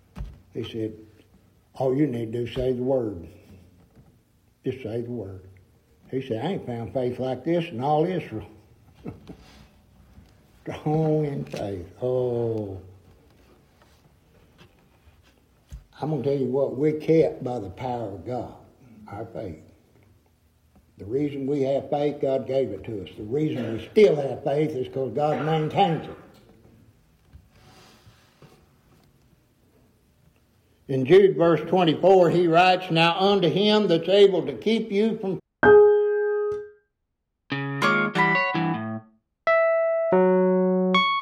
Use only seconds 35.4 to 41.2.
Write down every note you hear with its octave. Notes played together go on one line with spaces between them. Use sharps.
G#4 G6
C#3
D#2 G#3 F4 C#5 D6
E3 G3 F#5 A5 B5
C#5
G2 E3
A2
E5
F#3
C#6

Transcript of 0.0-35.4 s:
He said, All you need to do is say the word. Just say the word. He said, I ain't found faith like this in all Israel. Strong in faith. Oh. I'm going to tell you what, we're kept by the power of God, our faith. The reason we have faith, God gave it to us. The reason we still have faith is because God maintains it. In Jude verse 24, he writes, Now unto him that's able to keep you from